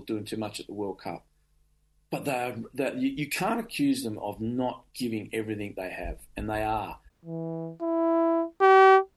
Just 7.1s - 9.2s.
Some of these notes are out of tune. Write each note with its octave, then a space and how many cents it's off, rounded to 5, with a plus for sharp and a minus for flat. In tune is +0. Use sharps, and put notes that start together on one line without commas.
E3 -10
E4 +10
G4 -40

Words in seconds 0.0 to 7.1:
of doing too much at the World Cup. But they are, you, can't accuse them of not giving everything they have, and they are.